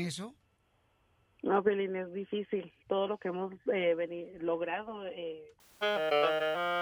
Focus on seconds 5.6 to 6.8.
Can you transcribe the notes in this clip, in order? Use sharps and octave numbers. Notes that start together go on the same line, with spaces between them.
G#3
D#3
D3
E3
D#3
D#3
F3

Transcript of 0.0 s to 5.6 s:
eso? No, Pelín, es difícil. Todo lo que hemos eh, logrado eh,